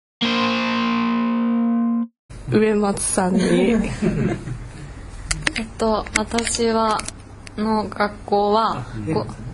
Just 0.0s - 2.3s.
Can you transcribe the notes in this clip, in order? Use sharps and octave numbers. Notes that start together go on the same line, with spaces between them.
A#3 C5